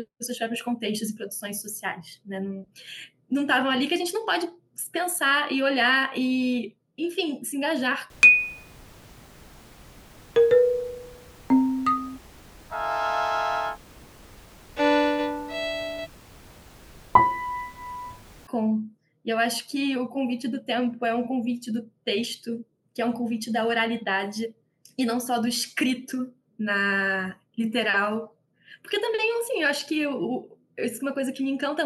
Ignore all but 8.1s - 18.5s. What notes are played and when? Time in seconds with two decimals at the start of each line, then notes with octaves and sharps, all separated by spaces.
8.23 D#7
10.36 A#4
10.51 B4
11.50 C4
11.86 D#6
12.72 D#4 F4 A4 E5 F5 G#5
14.77 D4 B4
15.50 E5
17.15 B5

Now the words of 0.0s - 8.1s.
dos seus próprios contextos e produções sociais, né? Não estavam ali, que a gente não pode pensar e olhar e, enfim, se engajar